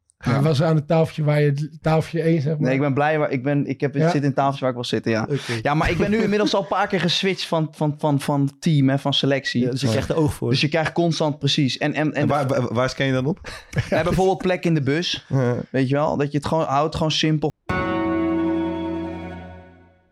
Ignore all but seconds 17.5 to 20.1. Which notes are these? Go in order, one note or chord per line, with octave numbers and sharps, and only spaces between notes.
F2 F#3 A#3 C4 E4